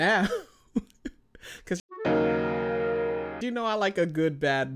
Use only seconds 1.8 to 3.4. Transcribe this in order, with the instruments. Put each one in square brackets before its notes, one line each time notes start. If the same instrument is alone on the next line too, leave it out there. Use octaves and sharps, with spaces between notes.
[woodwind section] F#4
A4
[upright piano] D#2 C#3 F#3 A#3 D#4 [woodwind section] A#4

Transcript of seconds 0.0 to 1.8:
now. Because